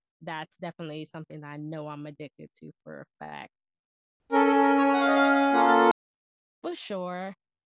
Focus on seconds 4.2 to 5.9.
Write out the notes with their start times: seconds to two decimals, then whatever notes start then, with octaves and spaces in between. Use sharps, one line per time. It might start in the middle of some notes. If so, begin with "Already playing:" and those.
4.32 C#4 A4 A#4
4.47 A4
4.62 A#4
4.78 C#5
4.93 F#5
5.01 F5
5.07 D#5
5.15 F5
5.53 A#3 F4 A4 F#5
5.69 A5